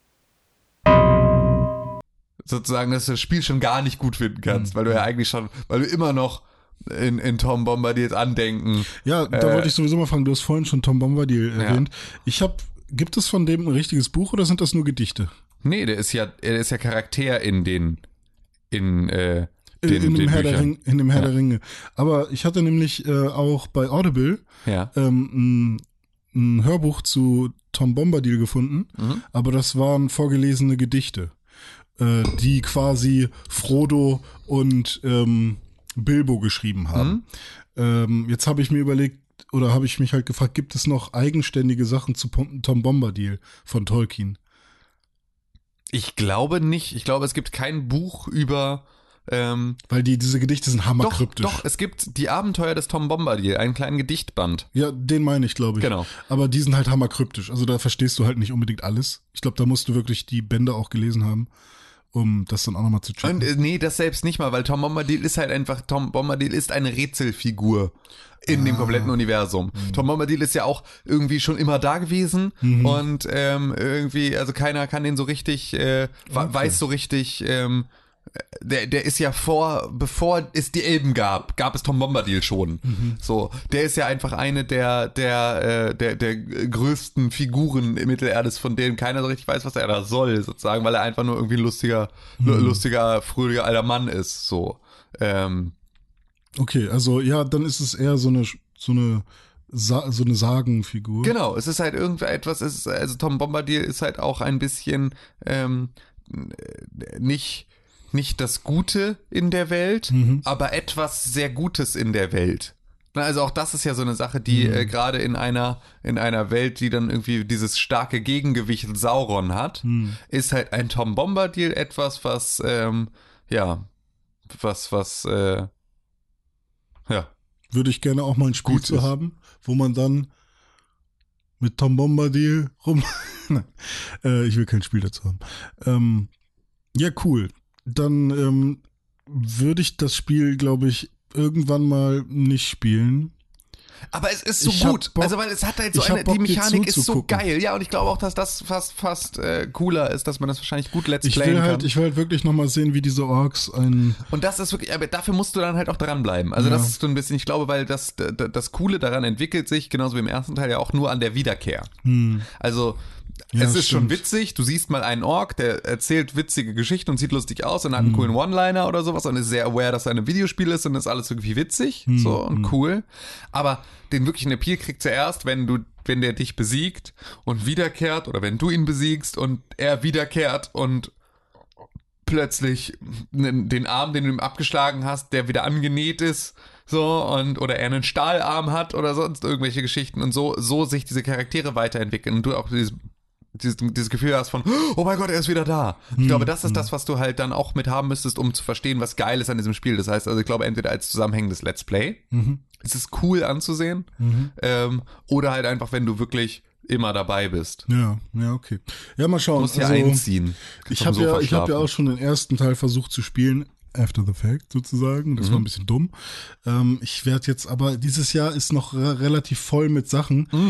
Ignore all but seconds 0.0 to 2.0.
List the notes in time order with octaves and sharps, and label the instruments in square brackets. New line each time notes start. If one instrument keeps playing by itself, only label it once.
[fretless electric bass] B1 F2 C3 [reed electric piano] D#5 B5 C6